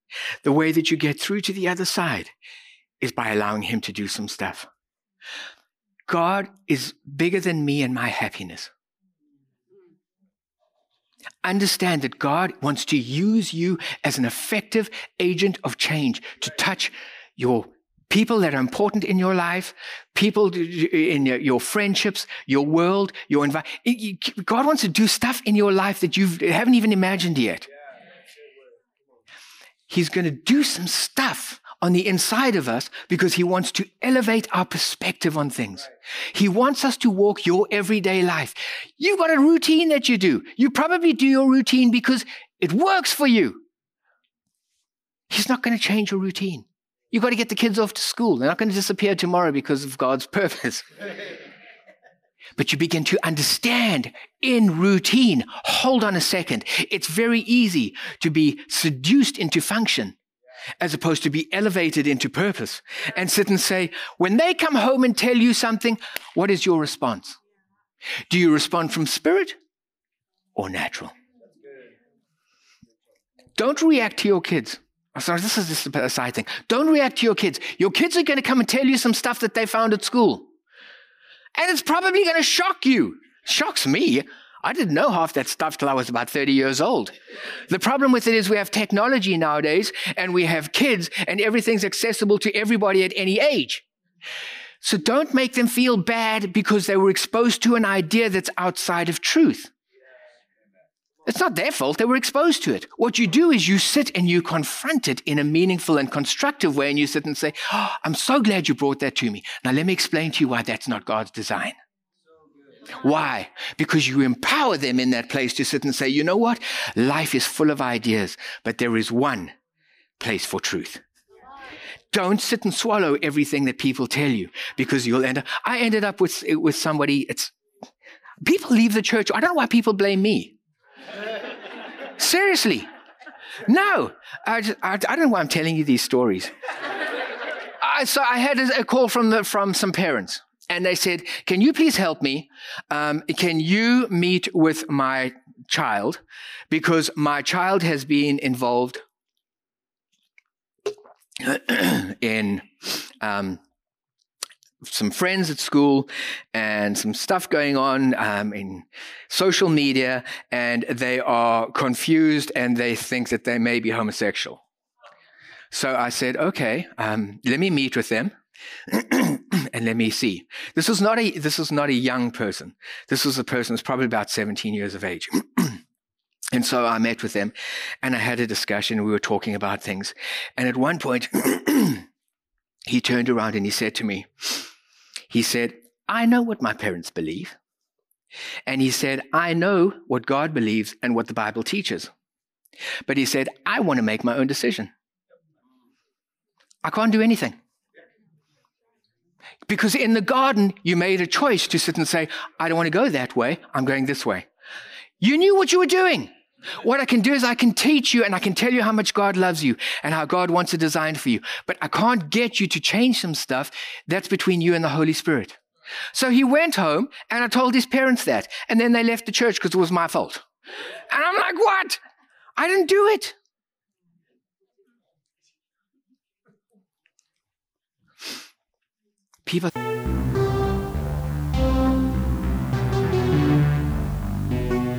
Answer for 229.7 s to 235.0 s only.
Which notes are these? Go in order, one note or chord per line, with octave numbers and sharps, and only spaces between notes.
B2 A4
C2
G1 G4
G1
D2
D2
B1 C4
B1
C2
C2
B2 G4
G4
E2
F#4
D3
D2
G1
G1
B2
F#4